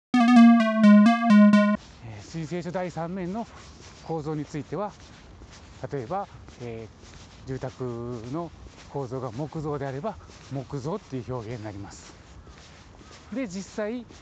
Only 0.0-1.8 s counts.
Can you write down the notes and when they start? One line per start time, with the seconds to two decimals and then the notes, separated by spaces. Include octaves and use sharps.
0.14 B3
0.20 A#3
0.28 B3
0.36 A#3
0.60 A3
0.83 G#3
1.06 A#3
1.30 G#3
1.53 G#3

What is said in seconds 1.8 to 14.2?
えー申請書第3面の 構造については例えば、えー住宅の構造が木造であれば木造っていう表現になります。で実際、